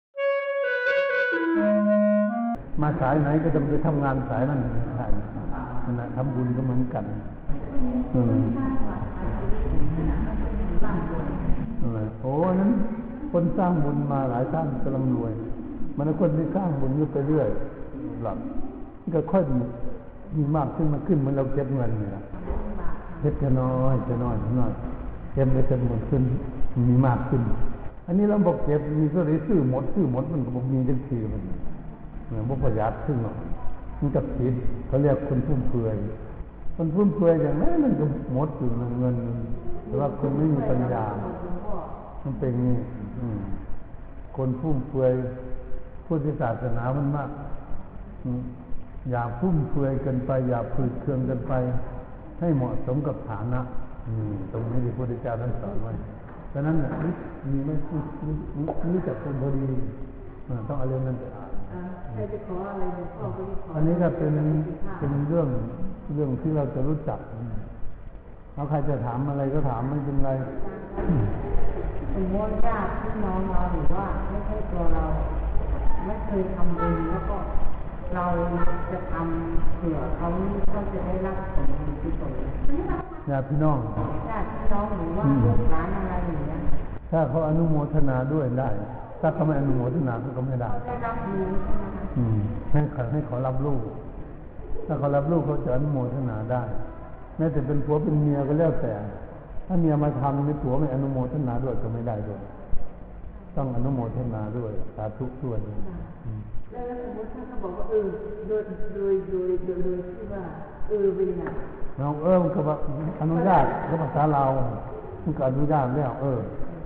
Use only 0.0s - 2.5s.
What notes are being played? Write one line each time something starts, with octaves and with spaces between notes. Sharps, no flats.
C#5
C#5
B4
C#5
B4
E4
G#3
G#3
A#3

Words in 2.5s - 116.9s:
มาสายไหนก็จะไปทำงานสายนั้นใช่นั่นแหละทำบุญก็เหมือนกันอืมโอ้นั้นคนสร้างบุญมาหลายท่านก็ร่ำรวยมันคนที่สร้างบุญอยู่ไปเรื่อยหลับก็ค่อยมีมากขึ้นมาขึ้นเหมือนเราเก็บเงินเนี่ยเก็บจะน้อยจะน้อยจะน้อยเก็บไปจนหมดขึ้นมีมากขึ้นอันนี้เราบอกเก็บมีก็เลยซื้อหมดซื้อหมดมันก็บอกมีจังทีมันเหมือนบุประหยัดขึ้นหน่อยมันกับผิดเขาเรียกคนฟุ่มเฟือยคนฟุ่มเฟือยอย่างนั้นมันก็หมดอยู่เงินแต่ว่าคนไม่มีปัญญามันเป็นงี้คนฟุ่มเฟือยพุทธศาสนามันมากอย่าฟุ่มเฟือยกันไป อย่าฝืดเคืองกันไปให้เหมาะสมกับฐานะตรงนี้ที่พระพุทธเจ้าท่านสอนไว้ดังนั้นมีไม่รู้จักคนพอดีต้องเอาเรื่องนั้นไปอ่านใครจะขออะไรหลวงพ่อก็ขออันนี้ก็เป็นเป็นเรื่องเรื่องที่เราจะรู้จักเอาใครจะถามอะไรก็ถามไม่เป็นไรสมมติญาติพี่น้องเราหรือว่าไม่ใช่ตัวเราไม่เคยทำบุญแล้วก็เราจะทำเผื่อเขาเขาจะได้รับผลบุญที่ตนญาติพี่น้องญาติพี่น้องหรือว่าลูกหลานอะไรอย่างเงี้ยถ้าเขาอนุโมทนาด้วยได้ถ้าเขาไม่อนุโมทนาเขาก็ไม่ได้เขาได้รับรู้ใช่ไหมคะอืมให้เขาให้เขารับลูกถ้าเขารับลูกเขาจะอนุโมทนาได้แม้แต่เป็นผัวเป็นเมียก็แล้วแต่ถ้าเมียมาทำไม่ผัวไม่อนุโมทนาด้วยก็ไม่ได้ด้วยต้องอนุโมทนาด้วยสาธุด้วยอืมแล้วสมมติถ้าเขาบอกว่าเออโดยโดยโดยโดยโดยที่ว่าเออเป็นไงน้องเอิ้มก็บออนุญาตก็ภาษาเรามันก็อนุญาตแล้ว เออ